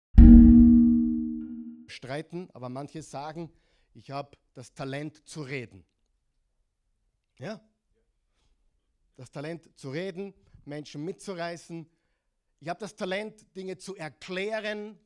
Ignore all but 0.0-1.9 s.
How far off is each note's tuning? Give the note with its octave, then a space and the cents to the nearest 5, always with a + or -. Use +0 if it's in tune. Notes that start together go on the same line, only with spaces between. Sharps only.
A#3 +30 D#4 +0